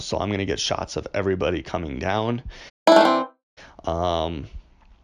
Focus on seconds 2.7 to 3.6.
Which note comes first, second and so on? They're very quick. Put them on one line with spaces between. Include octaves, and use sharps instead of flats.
E4 D4 A3 E3 C4